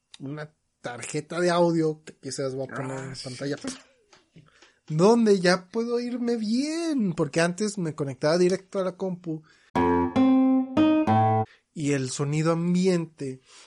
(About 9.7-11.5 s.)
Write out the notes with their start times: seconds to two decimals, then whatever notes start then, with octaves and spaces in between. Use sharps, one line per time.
9.75 F2
10.16 C4
10.77 D#4
11.07 A2